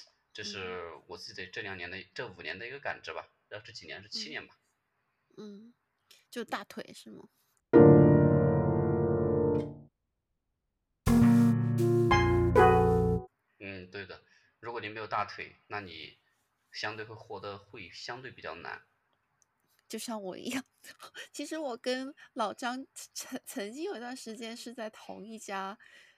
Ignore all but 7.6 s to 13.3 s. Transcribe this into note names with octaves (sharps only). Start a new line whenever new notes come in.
F#1 A2 D3 D4 F4 A#4
E1 A#3
A#2 D3 F#3
F4
A#1 F2 G#5 C6
F#4 G#4 A4 B4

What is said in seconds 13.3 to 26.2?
嗯，对的。如果你没有大腿，那你相对会活得会相对比较难。就像我一样，其实我跟老张曾曾经有一段时间是在同一家